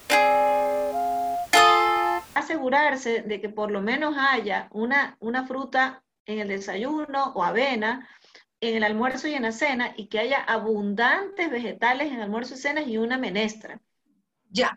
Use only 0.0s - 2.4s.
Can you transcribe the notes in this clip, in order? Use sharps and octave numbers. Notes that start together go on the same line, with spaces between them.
C4 G4 G#4 D5
F5
F4 A4 G#5 D#6